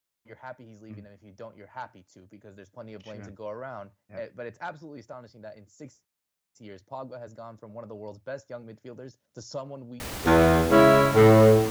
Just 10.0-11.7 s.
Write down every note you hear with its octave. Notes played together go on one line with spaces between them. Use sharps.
E2
C#3 G#3 C#4 E4
A2